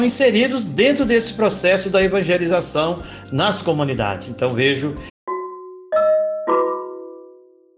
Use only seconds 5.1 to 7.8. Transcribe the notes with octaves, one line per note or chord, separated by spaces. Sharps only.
F#4
D#5 E6
E4 F#4 G#4 B4 B5 D6